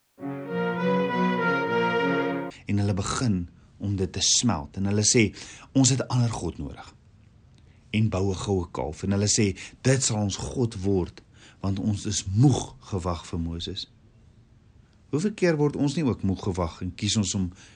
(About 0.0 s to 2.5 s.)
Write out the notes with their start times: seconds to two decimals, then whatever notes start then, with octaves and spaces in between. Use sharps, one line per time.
0.20 C#3 F#3
0.50 A#2 F3 A#4
0.80 C#3 F#3 B4
1.10 B2 F#3 B4
1.40 C#3 F3 A#4
1.71 A#2 F3 A#4
2.01 C#3 F3